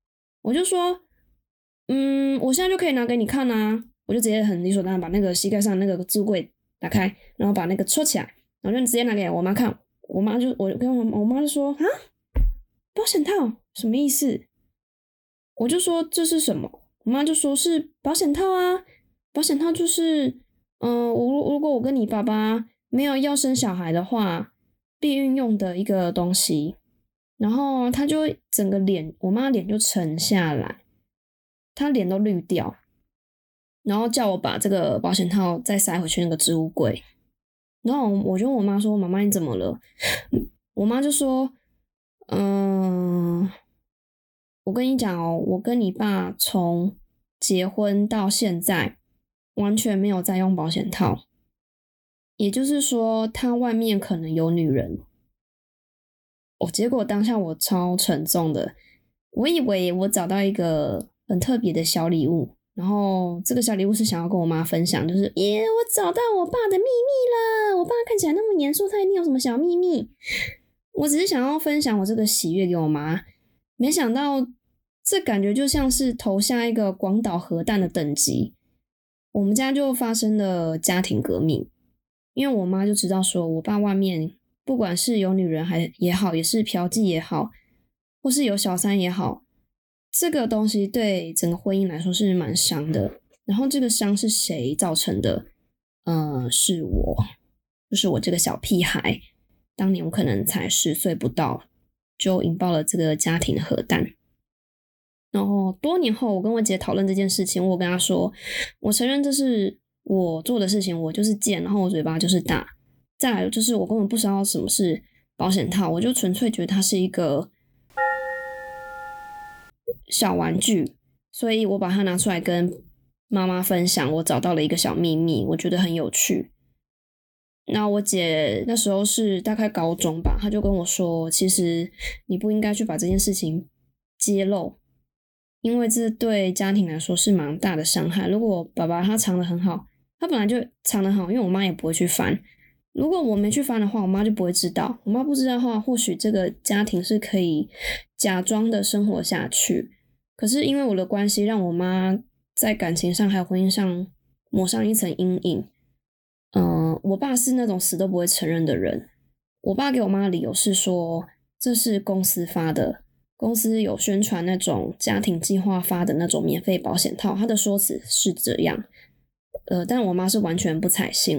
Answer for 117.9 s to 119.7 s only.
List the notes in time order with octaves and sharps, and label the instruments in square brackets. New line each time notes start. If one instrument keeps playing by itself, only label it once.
[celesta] C5 A#6 [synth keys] G#5 F6 A6